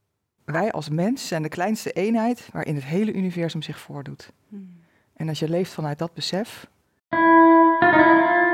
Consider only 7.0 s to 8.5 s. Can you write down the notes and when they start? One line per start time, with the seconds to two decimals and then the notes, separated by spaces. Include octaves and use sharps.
7.13 E4
7.82 F4
7.93 D#4
7.99 E4
8.16 F4